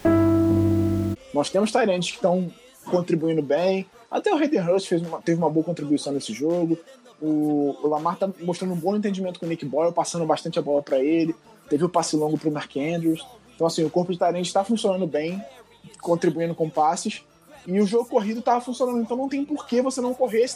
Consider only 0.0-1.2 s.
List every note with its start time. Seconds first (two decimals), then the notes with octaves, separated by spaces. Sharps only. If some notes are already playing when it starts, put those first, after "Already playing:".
0.05 G1 E4
0.50 G1